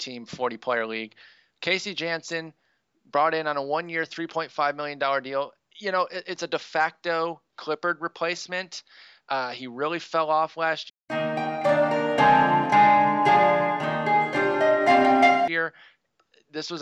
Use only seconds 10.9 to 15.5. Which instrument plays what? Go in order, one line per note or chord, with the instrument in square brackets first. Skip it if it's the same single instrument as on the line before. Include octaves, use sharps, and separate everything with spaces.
[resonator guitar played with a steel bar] D#3 A#3 D#4
G5
D#3 A#3 D4 D5
A#4
D3 F3 G#3 C4 F4
D3 G#3 D#4
D3 F3 G#3 D4 G#4
D#3 A#3 D#4
G#4
G3 D4 F4 C5
D#5
G3 C4 F4 F5
G5
F5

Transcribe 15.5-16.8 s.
year. This was